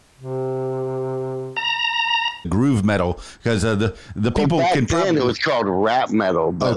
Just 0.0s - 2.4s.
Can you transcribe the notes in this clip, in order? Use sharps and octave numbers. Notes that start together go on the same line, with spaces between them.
C3
A#5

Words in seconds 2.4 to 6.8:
groove metal? Because uh, the the people back can then it was called rap metal, but